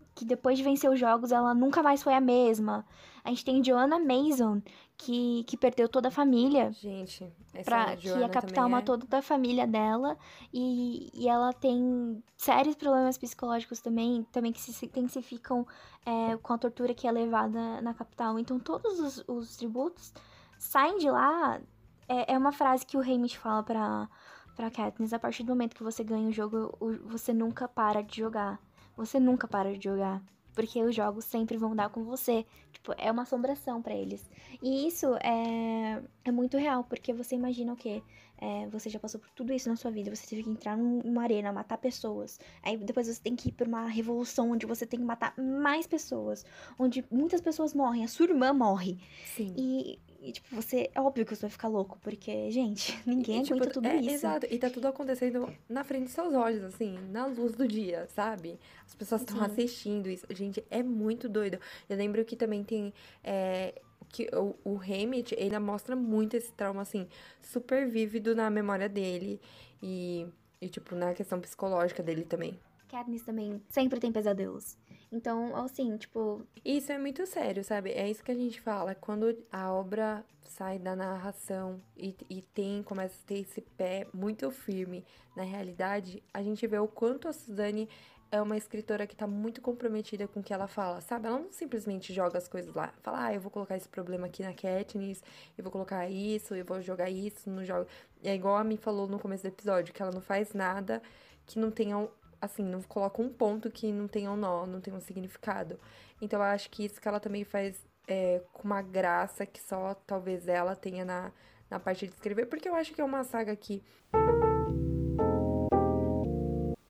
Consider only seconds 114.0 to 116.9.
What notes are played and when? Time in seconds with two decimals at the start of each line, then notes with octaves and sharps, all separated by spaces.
114.13 D2 C3 E3 A4
114.27 A#4
114.42 A4
114.66 D2 C3 E3
115.18 E2 B2 G#3 C4 D#4 A4
115.71 E2 B2 G#3 C4 D#4 G4
116.24 D2 D3 F3 A#3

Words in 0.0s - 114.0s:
que depois de vencer os jogos ela nunca mais foi a mesma. A gente tem Joanna Mason, que, que perdeu toda a família Gente, essa pra, que Joanna a capital é- matou toda a família dela e, e ela tem sérios problemas psicológicos também, também que se intensificam é, com a tortura que é levada na capital. Então todos os, os tributos saem de lá. É, é uma frase que o Hamish fala pra, pra Katniss, a partir do momento que você ganha o jogo, você nunca para de jogar. Você nunca para de jogar. Porque os jogos sempre vão dar com você. Tipo, é uma assombração pra eles. E isso é, é muito real, porque você imagina o quê? É, você já passou por tudo isso na sua vida, você teve que entrar num- numa arena, matar pessoas. Aí depois você tem que ir pra uma revolução onde você tem que matar mais pessoas. Onde muitas pessoas morrem, a sua irmã morre. Sim. E, e, tipo, você. É óbvio que você vai ficar louco, porque, gente, ninguém E, tipo, aguenta tudo é, isso. Exato, e tá tudo acontecendo na frente dos seus olhos, assim, na luz do dia, sabe? As pessoas estão assistindo isso. Gente, é muito doido. Eu lembro que também tem. é, que o, o Hammett, ele mostra muito esse trauma, assim, super vívido na memória dele e, e, tipo, na questão psicológica dele também. Katniss também sempre tem pesadelos. Então, assim, tipo, Isso é muito sério, sabe? É isso que a gente fala. Quando a obra sai da narração e, e tem, começa a ter esse pé muito firme na realidade, a gente vê o quanto a Suzane é uma escritora que tá muito comprometida com o que ela fala, sabe? Ela não simplesmente joga as coisas lá. Fala, ah, eu vou colocar esse problema aqui na Katniss, eu vou colocar isso, eu vou jogar isso no jogo. É igual a mim falou no começo do episódio, que ela não faz nada que não tenha assim, não coloca um ponto que não tenha um nó, não tenha um significado. Então eu acho que isso que ela também faz é, com uma graça que só talvez ela tenha na, na parte de escrever, porque eu acho que é uma saga que